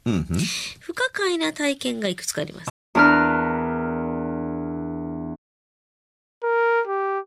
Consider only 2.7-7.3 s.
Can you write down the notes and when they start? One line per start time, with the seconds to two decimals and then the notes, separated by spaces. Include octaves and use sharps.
2.95 E2 D4 A#4 B4 F6
6.43 A#4
6.87 G4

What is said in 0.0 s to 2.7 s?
うん、うん。不可解な体験がいくつかあります。